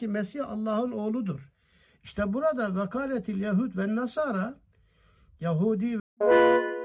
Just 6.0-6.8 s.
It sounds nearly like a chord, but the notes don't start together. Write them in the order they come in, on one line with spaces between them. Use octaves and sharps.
A#3 G#3 B4 F4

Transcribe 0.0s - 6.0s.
ki Mesih Allah'ın oğludur. İşte burada vekaletil Yahud ve Nasara Yahudi